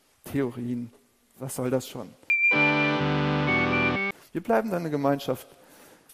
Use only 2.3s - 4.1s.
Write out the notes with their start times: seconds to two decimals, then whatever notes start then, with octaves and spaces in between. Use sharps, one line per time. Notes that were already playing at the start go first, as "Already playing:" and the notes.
Already playing: D7
2.51 D3 A3 D4 G4 B4
2.99 D2 D3 G3 B3
3.47 E2 B2 G3 D4 F#4 C#7
3.71 D7
3.95 G3 C#7